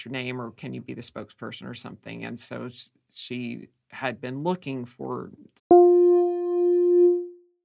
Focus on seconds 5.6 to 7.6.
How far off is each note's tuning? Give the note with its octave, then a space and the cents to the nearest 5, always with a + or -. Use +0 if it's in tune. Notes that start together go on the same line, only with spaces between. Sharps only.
F4 +15